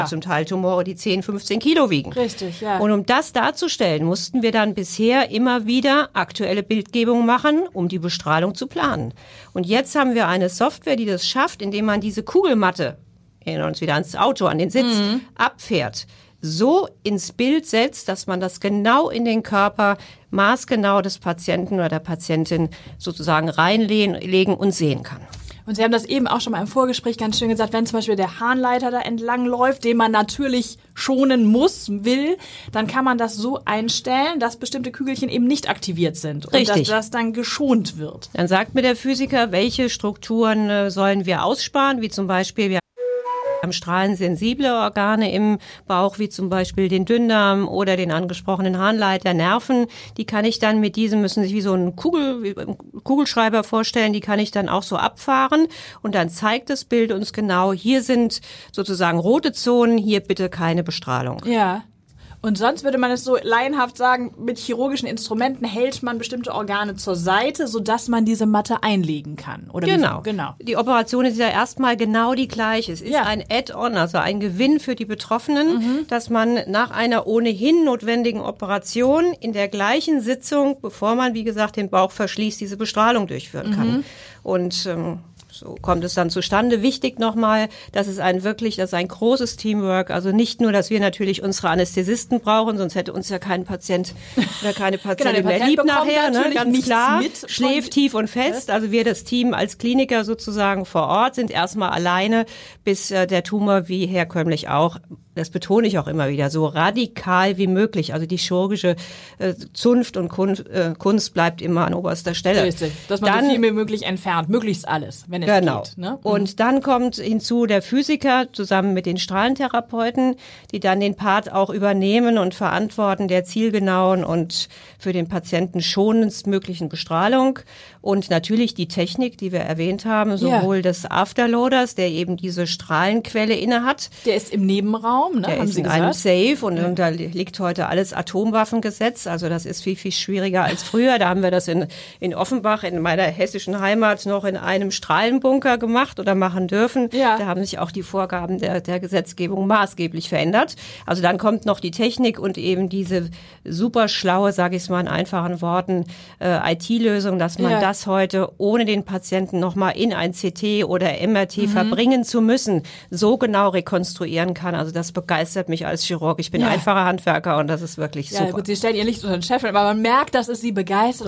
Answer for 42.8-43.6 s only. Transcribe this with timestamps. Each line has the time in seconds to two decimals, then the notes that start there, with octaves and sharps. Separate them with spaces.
42.99 B4
43.25 B5
43.44 C#5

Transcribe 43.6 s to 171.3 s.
haben strahlensensible Organe im Bauch, wie zum Beispiel den Dünndarm oder den angesprochenen Harnleiter, Nerven. Die kann ich dann mit diesem, müssen sich wie so einen Kugel, Kugelschreiber vorstellen, die kann ich dann auch so abfahren und dann zeigt das Bild uns genau, hier sind sozusagen rote Zonen, hier bitte keine Bestrahlung. Ja. Und sonst würde man es so laienhaft sagen, mit chirurgischen Instrumenten hält man bestimmte Organe zur Seite, sodass man diese Matte einlegen kann. Oder wie- Genau. genau. Die Operation ist ja erstmal genau die gleiche. Es ist Ja. ein Add-on, also ein Gewinn für die Betroffenen, dass man nach einer ohnehin notwendigen Operation in der gleichen Sitzung, bevor man, wie gesagt, den Bauch verschließt, diese Bestrahlung durchführen kann. Und ähm, so kommt es dann zustande. Wichtig nochmal, dass es ein wirklich, das ist ein großes Teamwork. Also nicht nur, dass wir natürlich unsere Anästhesisten brauchen, sonst hätte uns ja kein Patient oder keine Patientin der mehr Patient lieb nachher, ne? natürlich ganz klar. Schläft tief und fest. Also wir, das Team als Kliniker sozusagen vor Ort, sind erstmal alleine, bis äh, der Tumor wie herkömmlich auch, das betone ich auch immer wieder, so radikal wie möglich. Also die chirurgische äh, Zunft und Kunst, äh, Kunst bleibt immer an oberster Stelle. Richtig. Dass man Dann- so viel wie möglich entfernt, möglichst alles, wenn es Genau. geht. Ne? Und dann kommt hinzu der Physiker zusammen mit den Strahlentherapeuten, die dann den Part auch übernehmen und verantworten der zielgenauen und für den Patienten schonendstmöglichen Bestrahlung. Und natürlich die Technik, die wir erwähnt haben, sowohl des Afterloaders, der eben diese Strahlenquelle inne hat, Der ist im Nebenraum, ne? der haben ist Sie in einem? Safe und, und da liegt heute alles Atomwaffengesetz. Also das ist viel, viel schwieriger als früher. Da haben wir das in, in Offenbach, in meiner hessischen Heimat, noch in einem Strahlenbunker gemacht oder machen dürfen. Ja. Da haben sich auch die Vorgaben der, der Gesetzgebung maßgeblich verändert. Also dann kommt noch die Technik und eben diese super schlaue, sage ich es mal in einfachen Worten, äh, IT-Lösung, dass man Ja. Das heute ohne den Patienten nochmal in ein CT oder MRT Mhm. verbringen zu müssen, so genau rekonstruieren kann. Also das begeistert mich als Chirurg. Ich bin Ja. einfacher Handwerker und das ist wirklich Ja, super. gut, Sie stellen ihr Licht unter den Scheffel, aber man merkt, dass es Sie begeistert